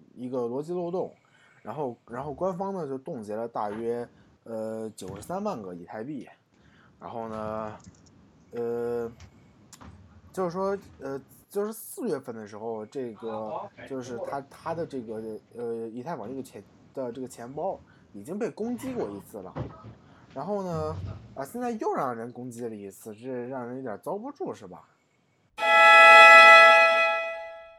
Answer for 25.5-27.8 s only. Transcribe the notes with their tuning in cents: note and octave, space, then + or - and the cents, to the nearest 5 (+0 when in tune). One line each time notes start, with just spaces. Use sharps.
E5 +10 G#5 +20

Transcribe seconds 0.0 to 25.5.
一个逻辑漏洞，然后然后官方呢就冻结了大约呃九十三万个以太币，然后呢，呃，就是说呃就是四月份的时候，这个就是他他的这个呃以太坊这个钱的这个钱包已经被攻击过一次了。然后呢，啊，现在又让人攻击了一次，这让人有点遭不住，是吧？